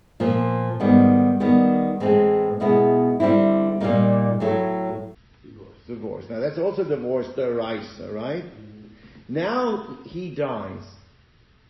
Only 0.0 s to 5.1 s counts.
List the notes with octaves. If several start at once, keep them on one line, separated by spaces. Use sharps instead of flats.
A#2 F3 A#3
G#2 D#3 G3 B3
D#3 G3 B3
A2 E3 G#3 C4
B2 G#3 B3 E4
D3 G3 C4 E4
A#2 G3 A#3 D#4
A2 F#3 A3